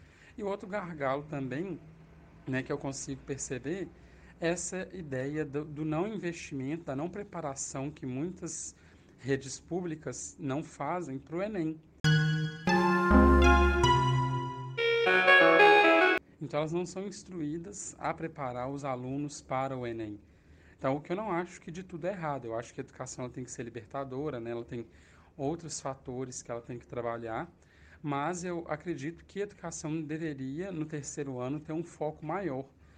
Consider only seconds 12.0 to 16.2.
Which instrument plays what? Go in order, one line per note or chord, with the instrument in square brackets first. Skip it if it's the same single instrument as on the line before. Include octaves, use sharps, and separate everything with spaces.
[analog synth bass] D#3 [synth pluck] F#6 G#6
[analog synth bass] F#3 [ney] F4 [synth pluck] G#4 A5
[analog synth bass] C#2 [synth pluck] G#3 C4
[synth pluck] F5 G#5
[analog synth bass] C3 [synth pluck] B5
[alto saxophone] A#4
F#3
C#5
E3
G#4
E4
F#4